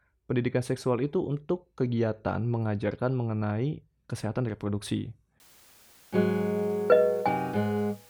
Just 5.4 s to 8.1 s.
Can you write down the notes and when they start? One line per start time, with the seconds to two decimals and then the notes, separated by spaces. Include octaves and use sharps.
6.12 G#2 F#3 G#3
6.90 B4 D#5
7.26 F#2 C3 D#4 G#5
7.53 G#2 G#3